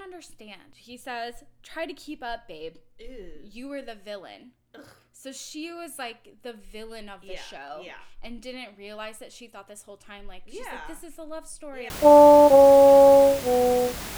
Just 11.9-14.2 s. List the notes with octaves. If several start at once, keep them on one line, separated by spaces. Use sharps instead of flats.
D4
C#4
B3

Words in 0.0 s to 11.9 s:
understand." He says, "Try to keep up, babe. Ew. You were the villain." Ugh. So she was like the villain of the Yeah, show, yeah. and didn't realize that she thought this whole time like she's Yeah. like this is a love story,